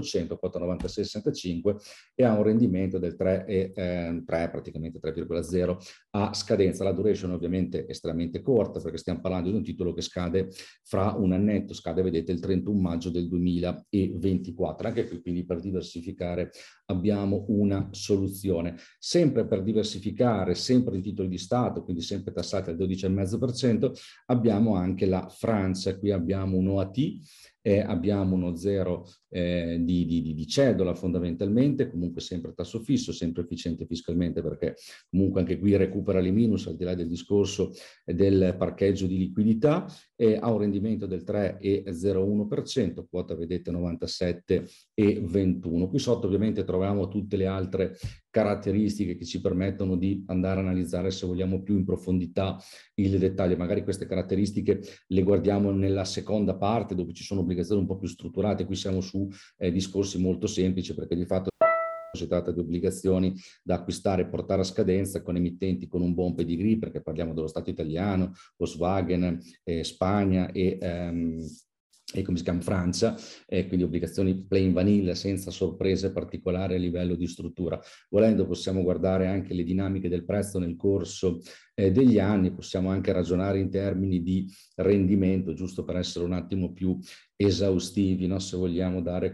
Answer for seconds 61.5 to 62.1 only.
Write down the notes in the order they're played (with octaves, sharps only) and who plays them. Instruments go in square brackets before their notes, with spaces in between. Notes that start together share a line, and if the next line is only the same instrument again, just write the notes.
[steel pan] E5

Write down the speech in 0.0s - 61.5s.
100, quota 96,65 e ha un rendimento del 3, e, 3 praticamente 3,0 a scadenza, la duration ovviamente è estremamente corta perché stiamo parlando di un titolo che scade fra un annetto, scade vedete il 31 maggio maggio del 2024. Anche qui quindi per diversificare abbiamo una soluzione. Sempre per diversificare, sempre in titoli di Stato, quindi sempre tassati al 12,5%, abbiamo anche la Francia. Qui abbiamo un OAT eh, abbiamo uno zero eh, di, di, di, cedola fondamentalmente, comunque sempre tasso fisso, sempre efficiente fiscalmente perché comunque anche qui recupera le minus al di là del discorso del parcheggio di liquidità, eh, ha un rendimento del 3,01%, quota vedete 97 e 21. Qui sotto ovviamente troviamo tutte le altre caratteristiche che ci permettono di andare a analizzare, se vogliamo, più in profondità il dettaglio. Magari queste caratteristiche le guardiamo nella seconda parte dove ci sono obbligazioni un po' più strutturate. Qui siamo su eh, discorsi molto semplici perché di fatto